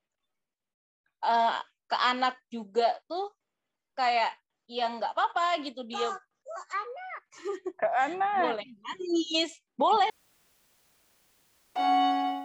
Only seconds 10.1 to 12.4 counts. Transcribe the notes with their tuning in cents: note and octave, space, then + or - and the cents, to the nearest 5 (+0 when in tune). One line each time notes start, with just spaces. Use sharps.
C#4 +0 F#5 +0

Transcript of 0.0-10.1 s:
eh, ke anak juga tuh kayak ya nggak apa-apa gitu dia Ke anak. Boleh nangis boleh